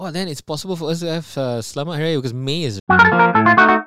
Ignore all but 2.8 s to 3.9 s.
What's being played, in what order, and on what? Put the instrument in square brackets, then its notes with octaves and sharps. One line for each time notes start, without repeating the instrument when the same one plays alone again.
[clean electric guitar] F#2 F#4
A#4
A4
F3 A#3
A#4
A2 A4
F4
A3 F#4
D#4
F#4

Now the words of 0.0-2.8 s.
Oh, then it's possible for us to have uh, Selamat Hari Raya because May is